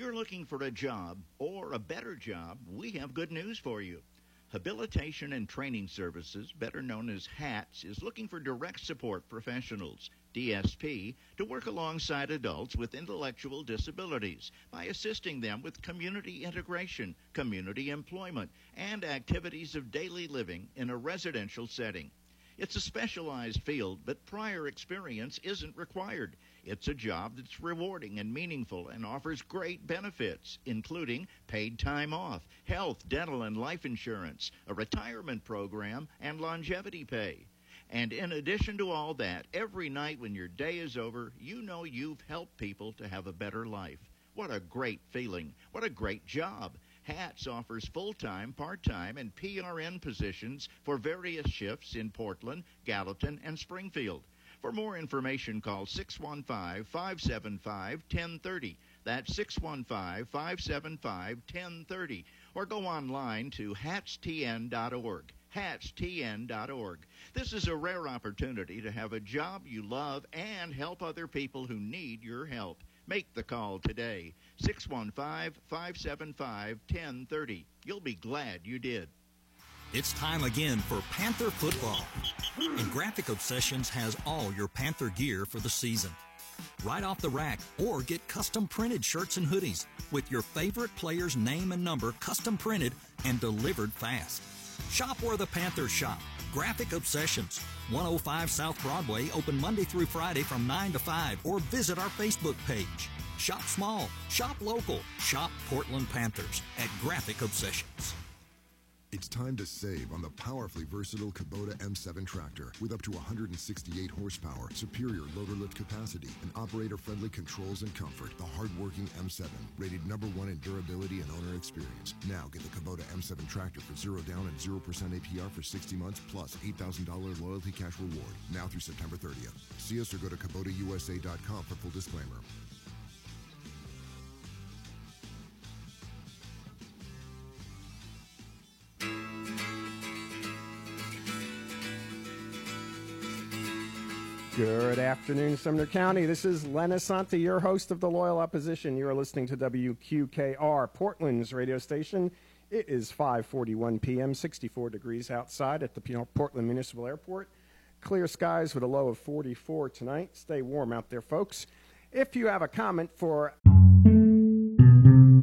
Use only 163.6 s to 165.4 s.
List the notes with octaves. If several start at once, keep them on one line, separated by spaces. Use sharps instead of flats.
F#2
A3
B2
C3